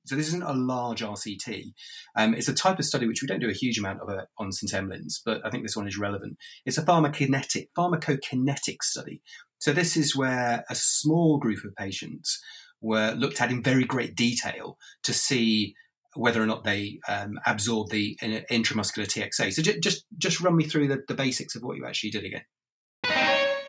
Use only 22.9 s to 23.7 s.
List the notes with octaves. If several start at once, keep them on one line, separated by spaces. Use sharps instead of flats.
B4
D#4
C4
D#4
C#5